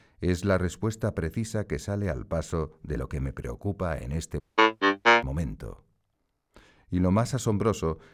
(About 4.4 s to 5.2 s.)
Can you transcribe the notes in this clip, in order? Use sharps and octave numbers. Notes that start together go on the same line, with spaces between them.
A2
G2
A#2